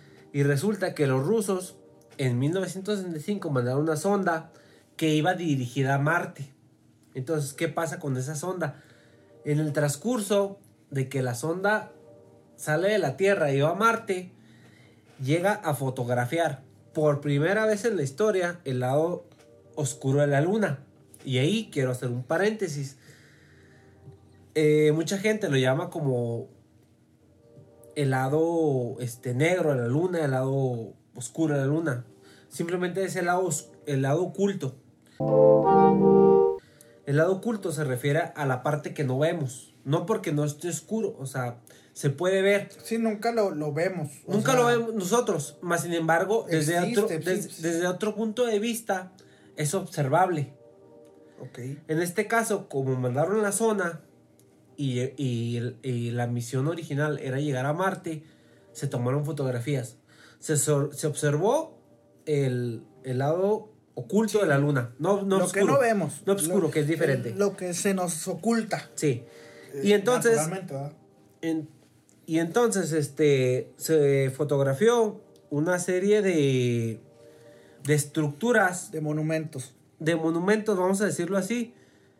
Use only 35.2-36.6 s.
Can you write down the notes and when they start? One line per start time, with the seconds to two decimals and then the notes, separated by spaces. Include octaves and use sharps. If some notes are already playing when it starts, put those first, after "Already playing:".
Already playing: D3 A3 C4 E4
35.29 A4 C5
35.64 E2 D3 G3 G4 A#4
36.00 G4 A#4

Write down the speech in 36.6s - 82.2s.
El lado oculto se refiere a la parte que no vemos. No porque no esté oscuro, o sea, se puede ver. Sí, nunca lo, lo vemos. Nunca sea, lo vemos nosotros, más sin embargo, desde, otro, des- desde otro punto de vista, es observable. Ok. En este caso, como mandaron la zona y, y y la misión original era llegar a Marte, se tomaron fotografías. Se, se observó el, el lado oculto de la luna. No, no lo oscuro. que no vemos. No oscuro, que es diferente. Lo que se nos oculta. sí. eh, Y entonces, y entonces, este, se fotografió una serie de, de estructuras De monumentos. de monumentos, vamos a decirlo así.